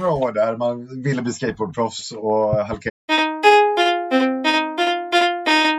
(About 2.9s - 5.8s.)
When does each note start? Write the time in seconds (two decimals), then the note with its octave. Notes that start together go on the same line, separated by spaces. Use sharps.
3.10 D#4
3.43 G#4
3.77 F4
4.11 C4
4.45 D#4
4.78 F4
5.13 F4
5.46 D#4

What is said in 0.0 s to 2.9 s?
några år där man ville bli skateboardproffs och halka